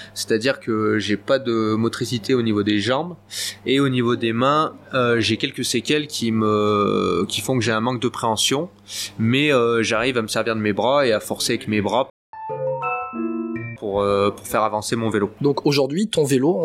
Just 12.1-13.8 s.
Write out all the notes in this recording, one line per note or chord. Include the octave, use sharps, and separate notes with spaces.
A5
C#3 A4 C5
A#5
B4 F#5 C6 E6 E7
A#3 E4 F4
A#2 A#6 D7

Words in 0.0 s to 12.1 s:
C'est-à-dire que j'ai pas de motricité au niveau des jambes. Et au niveau des mains, euh, j'ai quelques séquelles qui me, qui font que j'ai un manque de préhension. Mais euh, j'arrive à me servir de mes bras et à forcer avec mes bras